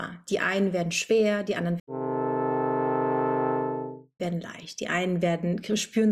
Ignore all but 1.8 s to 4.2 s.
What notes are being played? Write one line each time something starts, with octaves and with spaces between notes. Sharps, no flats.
C3 D#3 A4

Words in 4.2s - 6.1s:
werden leicht. Die einen werden spüren